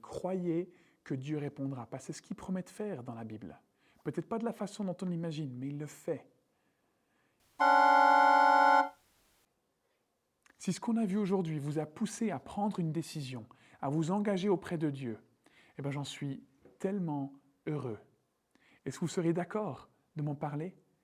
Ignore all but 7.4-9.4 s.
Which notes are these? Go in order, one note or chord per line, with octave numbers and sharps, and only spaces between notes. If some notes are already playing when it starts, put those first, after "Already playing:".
C#4 D4 F#5 C6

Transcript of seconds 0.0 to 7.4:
Croyez que Dieu répondra, parce que c'est ce qu'il promet de faire dans la Bible. Peut-être pas de la façon dont on l'imagine, mais il le fait.